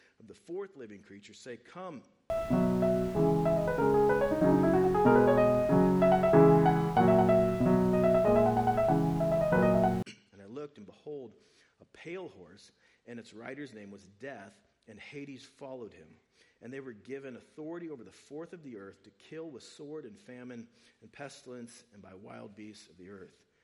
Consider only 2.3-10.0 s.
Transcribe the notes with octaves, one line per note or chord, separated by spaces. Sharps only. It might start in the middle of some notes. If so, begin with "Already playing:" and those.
Already playing: E5
B2 F#3
E5
C#3 E3 G#3
E5
D#5
B4
C#3 G#3 A#4
G#4
B4
C#5
D#4
C#3 F#3 D#4
D#4
E4
F#4
F#4
G#4
B2 G#3 A#4
B4
C#5
D#5
C#3 F#3
E5
F#5
E5
C#3 E3 G#3
F#5
A#2 F#3 F#5
E5
F#5
E5
B2
F#3
D#5
E5
E5
A#2 G#3 D#5
E5
F#5
F#5
F#5
E5
C#3 E3 G#3 F#5
E5
E5
D#5
A#2 F#3 B4
D#5
E5
F#5